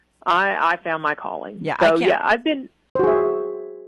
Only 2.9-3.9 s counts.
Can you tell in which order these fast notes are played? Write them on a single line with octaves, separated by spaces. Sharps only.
C5 F#4 G#4 E5